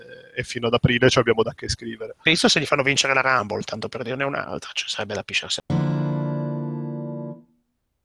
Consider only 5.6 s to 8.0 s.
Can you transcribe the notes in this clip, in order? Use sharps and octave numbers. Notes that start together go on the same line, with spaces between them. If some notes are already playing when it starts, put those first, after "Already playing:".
D3 F3 A#3 D4 E4